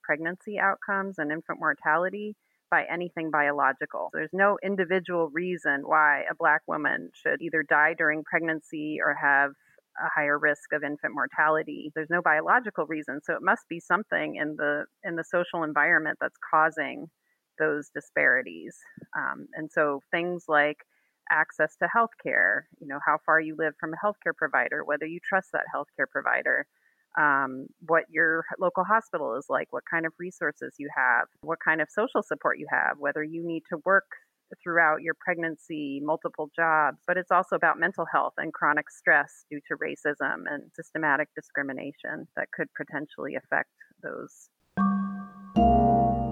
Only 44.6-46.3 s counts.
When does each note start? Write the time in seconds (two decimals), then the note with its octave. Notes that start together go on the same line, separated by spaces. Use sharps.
44.77 G3 C#6 D6
45.56 C2 G#3 A#3 E4 F5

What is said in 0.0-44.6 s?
pregnancy outcomes and infant mortality by anything biological. There's no individual reason why a black woman should either die during pregnancy or have a higher risk of infant mortality. There's no biological reason, so it must be something in the in the social environment that's causing those disparities. Um, and so things like access to healthcare, you know, how far you live from a healthcare provider, whether you trust that healthcare provider, um, what your local hospital is like, what kind of resources you have, what kind of social support you have, whether you need to work throughout your pregnancy, multiple jobs, but it's also about mental health and chronic stress due to racism and systematic discrimination that could potentially affect those